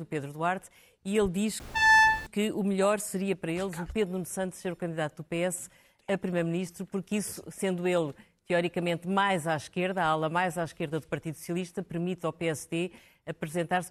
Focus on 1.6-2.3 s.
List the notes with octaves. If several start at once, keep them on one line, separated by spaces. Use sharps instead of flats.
A5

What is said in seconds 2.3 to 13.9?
que o melhor seria para eles o Pedro Nuno Santos ser o candidato do PS a Primeiro-Ministro, porque isso, sendo ele teoricamente mais à esquerda, a ala mais à esquerda do Partido Socialista, permite ao PSD apresentar-se